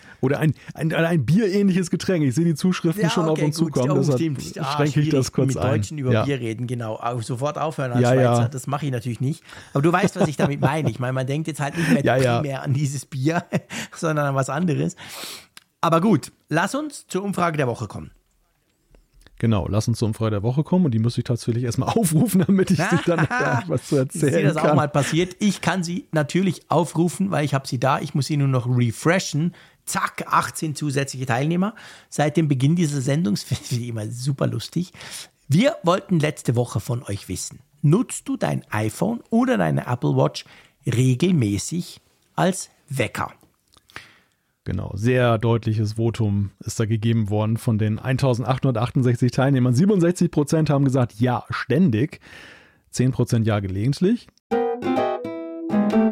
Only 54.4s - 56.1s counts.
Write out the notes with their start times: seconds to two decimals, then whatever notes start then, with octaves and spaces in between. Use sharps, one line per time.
54.51 B3 A#4 C5 G5
54.82 C4 F4 F#4
54.96 F#4 G#4 B4 D#5 E5 G5
55.24 E4
55.70 D3 G3 G#3 B3
55.92 A3 A#3 G4 A4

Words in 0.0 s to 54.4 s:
oder ein, ein, ein bierähnliches Getränk. Ich sehe die Zuschriften ja, schon okay, auf uns gut. zukommen. Oh, deshalb ah, schränke ich das kurz mit ein. Mit Deutschen über ja. Bier reden, genau. Auch sofort aufhören als ja, Schweizer. Das mache ich natürlich nicht. Aber du weißt, was ich damit meine. Ich meine, man denkt jetzt halt nicht mehr primär an dieses Bier, sondern an was anderes. Aber gut, lass uns zur Umfrage der Woche kommen. Genau, lass uns zur Umfrage der Woche kommen und die muss ich tatsächlich erstmal aufrufen, damit ich dir dann da was zu erzählen kann. Ist dir das auch mal passiert? Ich kann sie natürlich aufrufen, weil ich habe sie da. Ich muss sie nur noch refreshen. Zack, 18 zusätzliche Teilnehmer seit dem Beginn dieser Sendung. Das finde ich immer super lustig. Wir wollten letzte Woche von euch wissen, nutzt du dein iPhone oder deine Apple Watch regelmäßig als Wecker? Genau, sehr deutliches Votum ist da gegeben worden von den 1868 Teilnehmern. 67 Prozent haben gesagt, ja, ständig. 10 Prozent ja gelegentlich.